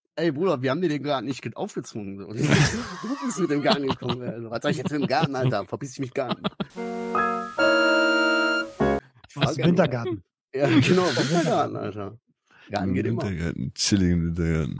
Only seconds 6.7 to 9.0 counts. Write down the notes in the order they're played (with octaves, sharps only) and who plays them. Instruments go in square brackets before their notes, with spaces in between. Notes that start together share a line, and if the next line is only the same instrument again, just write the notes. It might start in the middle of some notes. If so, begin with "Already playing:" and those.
[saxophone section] F#3 A#3
[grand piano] D#6 E6 G#6
[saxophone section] A#3 D#4 E4 [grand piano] C#5 D#5 [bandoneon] F6
[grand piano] C#2 [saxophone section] F#4 C#5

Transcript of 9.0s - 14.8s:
Ich Was Wintergarten? Ja, genau, Wintergarten, Alter. Garten geht immer. Wintergarten, chilligen Wintergarten.